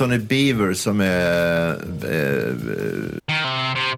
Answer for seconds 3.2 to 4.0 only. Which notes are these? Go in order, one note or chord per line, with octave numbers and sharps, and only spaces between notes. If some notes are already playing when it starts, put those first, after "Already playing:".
D#3
C3
C3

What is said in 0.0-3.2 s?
Anthony Beaver som är... Eh,